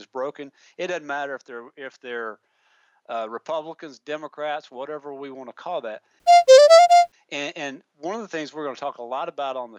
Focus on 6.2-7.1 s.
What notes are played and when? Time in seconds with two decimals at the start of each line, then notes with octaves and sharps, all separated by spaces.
6.27 F5
6.48 C5
6.58 D5
6.69 E5
6.79 F5
6.89 F5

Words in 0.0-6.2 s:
is broken. It doesn't matter if they're if they're uh, Republicans, Democrats, whatever we want to call that.